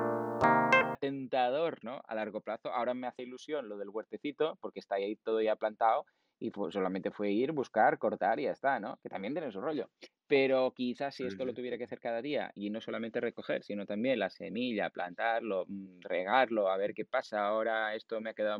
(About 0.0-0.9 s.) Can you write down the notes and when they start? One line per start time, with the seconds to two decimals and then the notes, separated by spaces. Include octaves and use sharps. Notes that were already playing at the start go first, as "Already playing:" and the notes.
Already playing: A#2 A3 D4
0.41 C3 D#3 A#3
0.73 C5